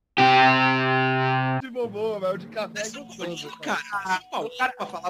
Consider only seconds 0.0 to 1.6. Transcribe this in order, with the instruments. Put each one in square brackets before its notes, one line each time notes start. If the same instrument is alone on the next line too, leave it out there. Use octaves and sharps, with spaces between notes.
[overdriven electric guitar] C3 G4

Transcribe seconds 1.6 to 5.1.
de bombom, velho. O de café é gostoso. cara. Cara, o cara pra falar